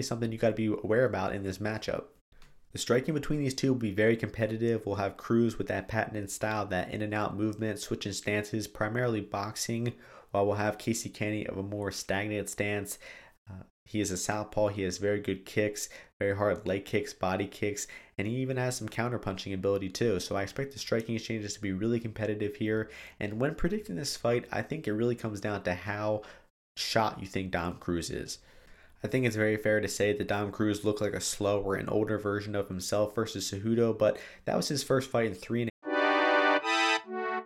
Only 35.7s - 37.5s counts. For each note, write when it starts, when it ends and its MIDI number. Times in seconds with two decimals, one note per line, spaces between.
35.85 36.57 62
35.85 36.57 63
35.85 36.57 66
35.85 36.57 67
35.85 36.57 71
35.85 36.57 74
36.62 36.96 64
36.62 36.96 69
36.62 36.96 79
36.62 36.96 81
36.62 36.96 83
36.62 36.96 87
37.06 37.38 57
37.06 37.38 66